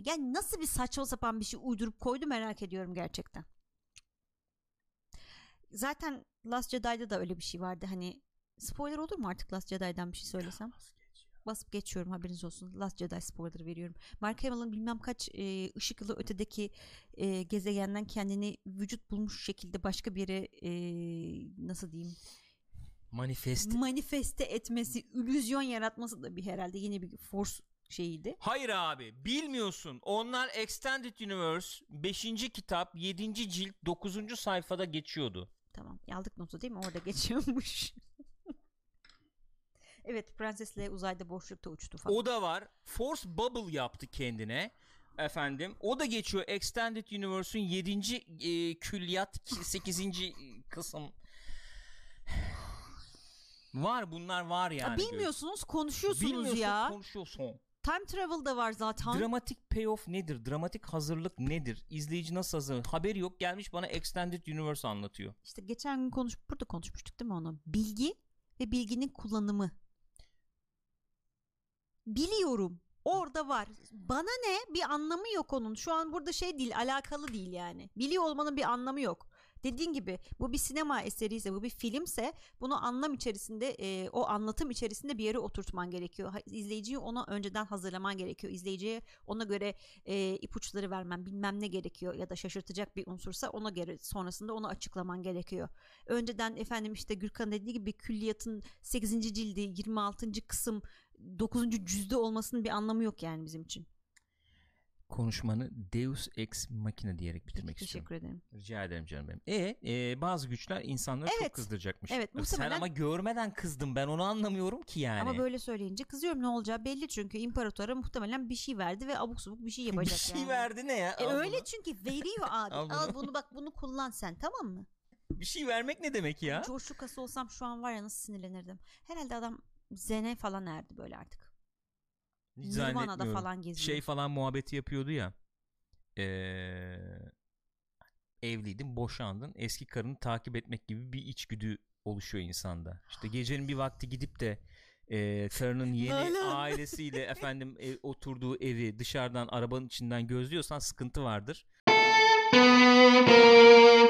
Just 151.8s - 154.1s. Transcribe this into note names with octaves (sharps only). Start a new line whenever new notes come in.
A4
B3
A#3